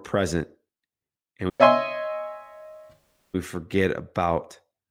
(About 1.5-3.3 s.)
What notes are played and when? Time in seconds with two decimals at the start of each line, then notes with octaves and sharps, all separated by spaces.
1.60 C#5 D#5 E5 G#5 C6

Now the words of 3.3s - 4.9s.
we forget about